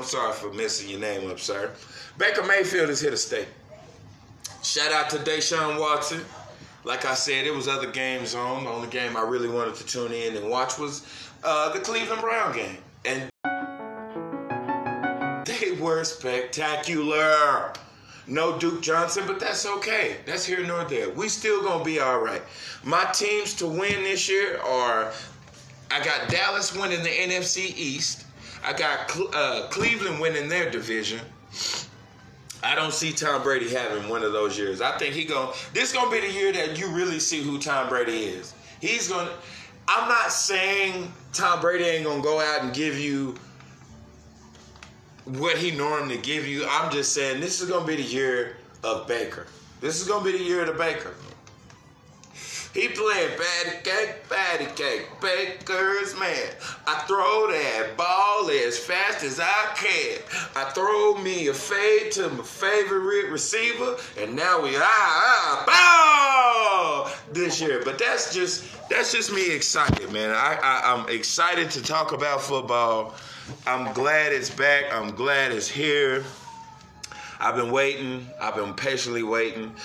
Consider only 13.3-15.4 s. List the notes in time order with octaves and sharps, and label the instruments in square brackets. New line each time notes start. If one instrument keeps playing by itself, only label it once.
[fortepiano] C#4 F#5
C#4
A3
A3
E3
C#4
B2 G#5
C#4 A5
B2 G#5
C#4 F#5
C#3 F#5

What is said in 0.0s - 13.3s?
sorry for messing your name up, sir. Baker Mayfield is here to stay. Shout out to Deshaun Watson. Like I said, it was other games on. The only game I really wanted to tune in and watch was uh, the Cleveland Brown game. and